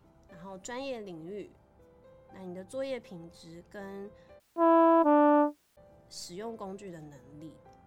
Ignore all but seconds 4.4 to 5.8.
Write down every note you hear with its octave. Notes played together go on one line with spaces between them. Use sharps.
E4
D4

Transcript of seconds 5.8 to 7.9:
使用工具的能力。